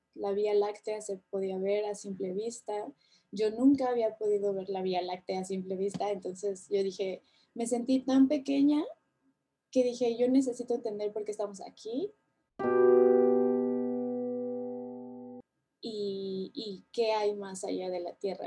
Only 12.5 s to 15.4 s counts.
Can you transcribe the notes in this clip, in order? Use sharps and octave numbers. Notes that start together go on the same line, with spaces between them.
B2 G4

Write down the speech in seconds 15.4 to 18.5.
y, y qué hay más allá de la Tierra.